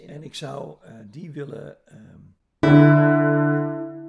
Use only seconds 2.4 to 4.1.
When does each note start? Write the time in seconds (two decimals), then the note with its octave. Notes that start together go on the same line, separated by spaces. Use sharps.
2.63 D3 E4